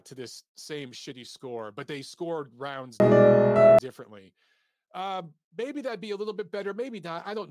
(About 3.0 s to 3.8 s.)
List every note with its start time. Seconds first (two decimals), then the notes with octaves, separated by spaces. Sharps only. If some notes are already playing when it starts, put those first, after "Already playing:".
Already playing: C2 B2 G#3 D#5
3.12 D5
3.56 E5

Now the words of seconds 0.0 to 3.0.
to this same shitty score, but they scored rounds